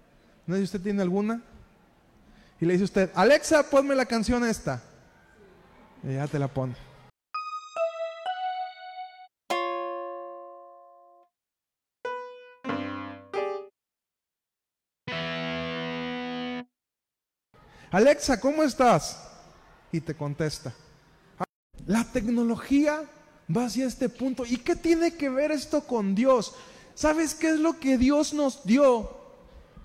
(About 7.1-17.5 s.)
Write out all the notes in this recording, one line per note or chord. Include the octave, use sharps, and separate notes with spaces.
D#6
E5
F#5
F4 C#5
B4
G2 C4
G4 G#4 D5
B3 E5